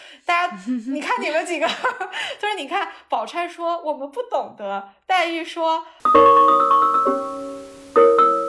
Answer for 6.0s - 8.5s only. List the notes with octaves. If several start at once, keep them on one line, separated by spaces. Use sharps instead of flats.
D#6
D#4 A#4 C#5 C#6
C#6
C#6
D#6
E6
C#6
E6
E6
C#4 G4 C#5
E4 A#4 C#5 D#6
E6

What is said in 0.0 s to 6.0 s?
大家，你看你们几个，就是你看，宝钗说我们不懂得，黛玉说。